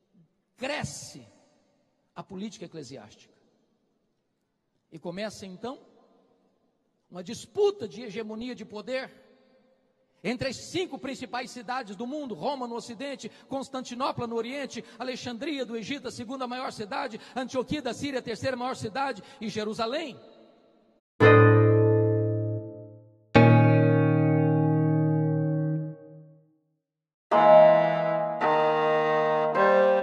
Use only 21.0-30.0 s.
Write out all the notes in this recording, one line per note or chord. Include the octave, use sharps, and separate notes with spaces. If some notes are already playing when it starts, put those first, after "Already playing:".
A2 D4 A4 C5 D#5
A#2 D#3 C#4
E3 G#3 A#3
D#3
G3 C5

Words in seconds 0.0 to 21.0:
cresce a política eclesiástica. E começa então uma disputa de hegemonia de poder entre as cinco principais cidades do mundo: Roma no Ocidente, Constantinopla no Oriente, Alexandria do Egito, a segunda maior cidade, Antioquia da Síria, a terceira maior cidade, e Jerusalém.